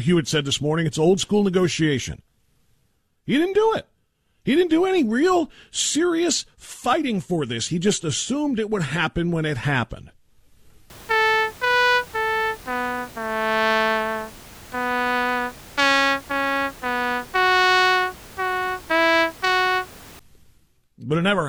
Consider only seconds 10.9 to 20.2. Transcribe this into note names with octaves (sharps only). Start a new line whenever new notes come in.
A4
B4
A4
B3
A3
B3
C#4
C#4
B3
F#4
F#4
E4
F#4